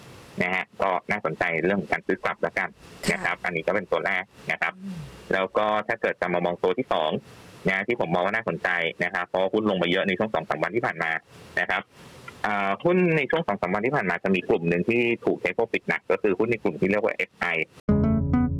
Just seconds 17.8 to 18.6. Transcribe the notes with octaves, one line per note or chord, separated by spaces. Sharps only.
F#1 E2 C#3 G#3
A3
B3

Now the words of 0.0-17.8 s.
นะฮะก็น่าสนใจเรื่องของการซื้อกลับแล้วกันนะครับ อันนี้ก็เป็นตัวแรกนะครับอืมแล้วก็ถ้าเกิดจะมามองตัวที่สองนะที่ผมมองว่าน่าสนใจนะครับ เพราะว่าหุ้นลงมาเยอะในช่วงสองสามวันที่ผ่านมานะครับ อ่าหุ้นในช่วงสองสามวันที่ผ่านมาจะมีกลุ่มหนึ่งที่ถูกเทคโปรฟิตหนัก ก็คือหุ้นในกลุ่มที่เรียกว่า SI